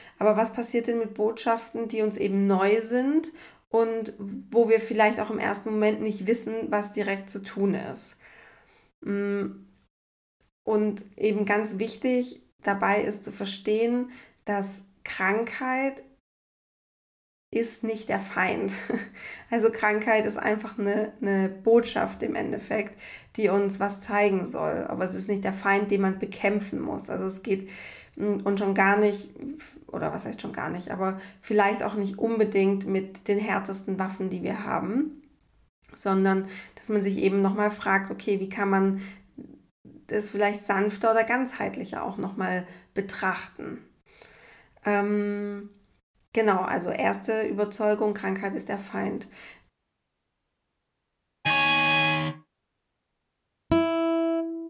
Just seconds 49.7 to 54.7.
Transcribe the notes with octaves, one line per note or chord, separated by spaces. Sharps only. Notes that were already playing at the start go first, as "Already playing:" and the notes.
D#3 C#5 G#5
E4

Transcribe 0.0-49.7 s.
Aber was passiert denn mit Botschaften, die uns eben neu sind und wo wir vielleicht auch im ersten Moment nicht wissen, was direkt zu tun ist? Mm, und eben ganz wichtig dabei ist zu verstehen, dass Krankheit ist nicht der Feind. Also Krankheit ist einfach eine, eine Botschaft im Endeffekt, die uns was zeigen soll. Aber es ist nicht der Feind, den man bekämpfen muss. Also es geht mm, und schon gar nicht, oder was heißt schon gar nicht, aber vielleicht auch nicht unbedingt mit den härtesten Waffen, die wir haben, sondern dass man sich eben nochmal fragt, okay, wie kann man das vielleicht sanfter oder ganzheitlicher auch nochmal betrachten. Ähm, Genau, also erste Überzeugung, Krankheit ist der Feind.